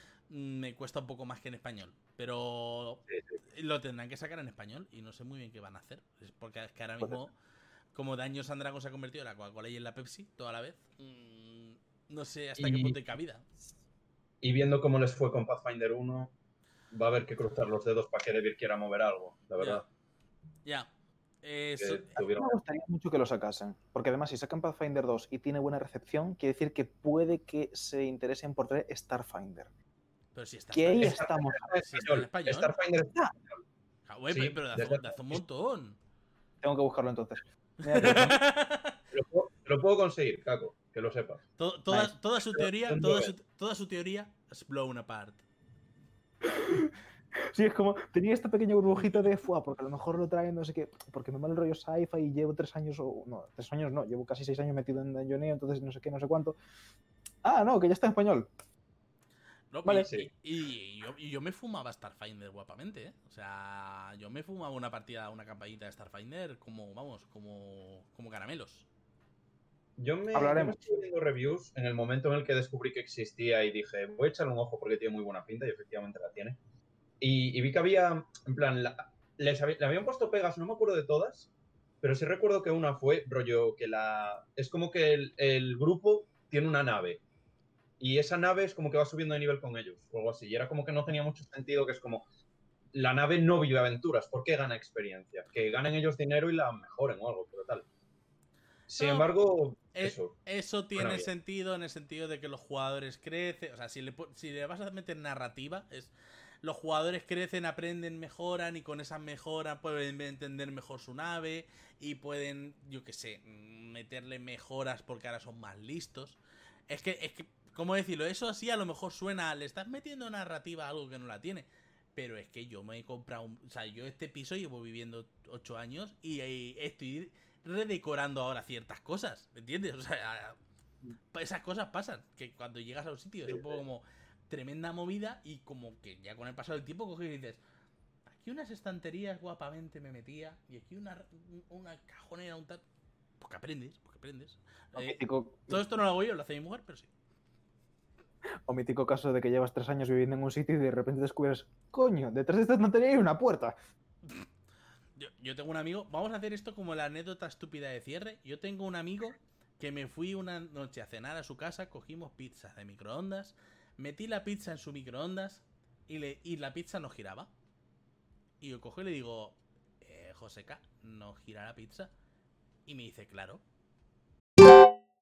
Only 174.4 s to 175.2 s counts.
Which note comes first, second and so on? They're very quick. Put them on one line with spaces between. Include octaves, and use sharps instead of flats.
G4 A5 C5 F#5